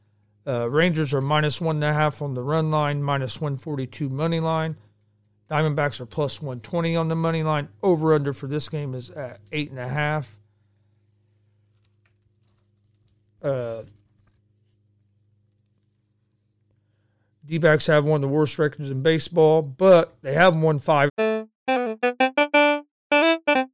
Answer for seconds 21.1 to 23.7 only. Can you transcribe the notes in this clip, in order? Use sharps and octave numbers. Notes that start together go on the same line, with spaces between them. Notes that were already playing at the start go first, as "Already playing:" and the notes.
A3
C4
B3
A3
B3
C4
D4
D4
D4
E4
D4
C4